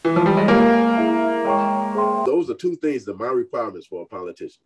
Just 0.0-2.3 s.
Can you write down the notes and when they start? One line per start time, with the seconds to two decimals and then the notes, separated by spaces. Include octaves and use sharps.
0.05 E3
0.16 F3
0.26 G3
0.37 G#3
0.48 A#3 G4 A#4 F5 G#5
0.97 E4 G#4 E5 A#5
1.45 G#3 C#5 G5 A#5 C#6
1.95 G#4 C5 E5 G5 C6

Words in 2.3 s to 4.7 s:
those are two things that my requirements for a politician.